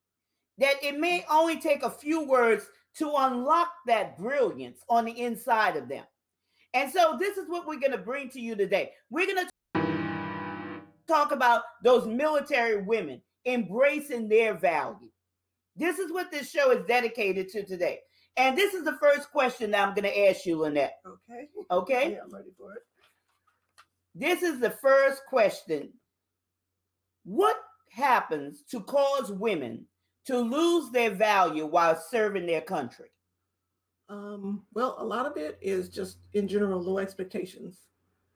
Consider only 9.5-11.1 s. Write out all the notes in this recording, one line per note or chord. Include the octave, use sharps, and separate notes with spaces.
G2 A#2 D#3 E3